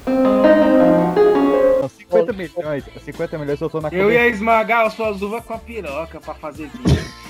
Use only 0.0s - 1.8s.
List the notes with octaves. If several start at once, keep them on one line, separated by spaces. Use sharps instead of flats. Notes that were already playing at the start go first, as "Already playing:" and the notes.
C4
G#3
D#4
C4
F3
F#4
G#4
C#4
C5